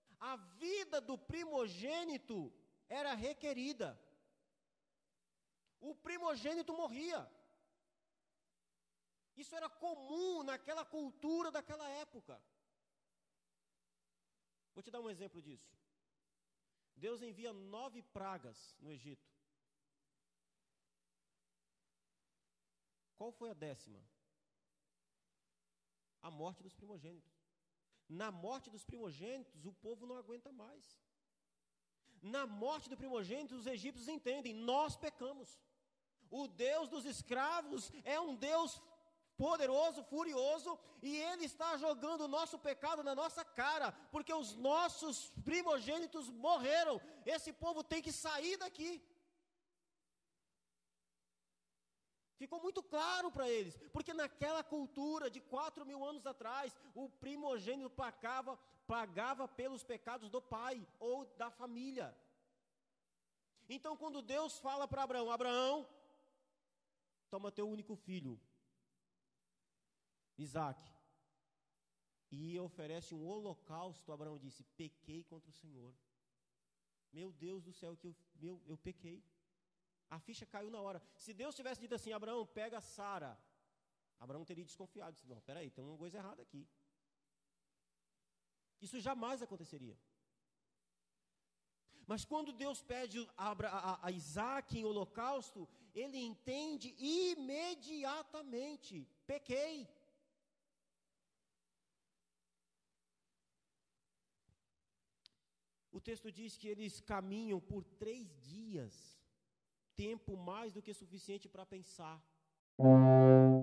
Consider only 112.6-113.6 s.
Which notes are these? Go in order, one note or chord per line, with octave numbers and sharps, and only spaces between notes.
C3